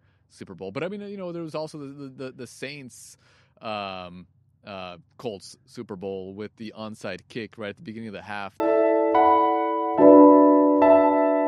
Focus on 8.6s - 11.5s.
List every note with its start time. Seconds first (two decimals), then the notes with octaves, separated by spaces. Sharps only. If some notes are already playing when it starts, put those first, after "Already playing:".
Already playing: E4 A4 D5 E5 A5
9.15 F#5 B5
9.98 D4 F#4 B4 D5 E5 A5 B5
10.82 E5 A5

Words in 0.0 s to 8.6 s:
Super Bowl, but I mean, you know, there was also the the, the Saints. Um, uh, Colts Super Bowl with the onside kick right at the beginning of the half.